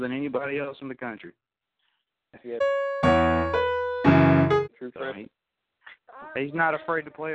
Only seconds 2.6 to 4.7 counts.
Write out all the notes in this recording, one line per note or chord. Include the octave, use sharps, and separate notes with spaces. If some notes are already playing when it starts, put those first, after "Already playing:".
Already playing: C#5
E2 E3 B3 C#5
B4
F#2 C#3 E3
G#4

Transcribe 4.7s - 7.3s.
true So he, he's not afraid to play